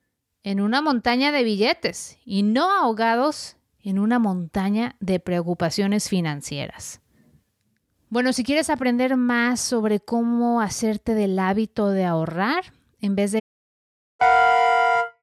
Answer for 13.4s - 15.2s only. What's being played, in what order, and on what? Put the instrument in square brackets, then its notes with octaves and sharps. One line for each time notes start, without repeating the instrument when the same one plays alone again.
[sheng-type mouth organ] A#4 F5 B5 [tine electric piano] F#5